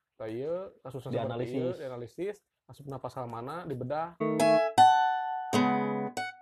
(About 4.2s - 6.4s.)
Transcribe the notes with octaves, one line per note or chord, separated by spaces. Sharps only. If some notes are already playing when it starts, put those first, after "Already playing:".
Already playing: D#3 A3
E5 G#5
F#5 A5
C#3 G#3 B3
F#5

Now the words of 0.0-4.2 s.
kayak kasus Dianalisis. dianalisis asup na pasal mana dibedah.